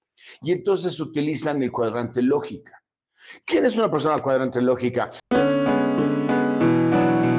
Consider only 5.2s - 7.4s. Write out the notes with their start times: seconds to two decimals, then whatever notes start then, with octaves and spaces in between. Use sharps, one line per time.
5.31 B3
5.35 D3 C#4
5.66 G#3 B3
5.98 D3
6.29 G#3 B3
6.60 B2 E3
6.92 F#3 B3 D4 F#4
7.23 B2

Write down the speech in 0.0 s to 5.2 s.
y entonces utilizan el cuadrante lógica. ¿Quién es una persona al cuadrante lógica?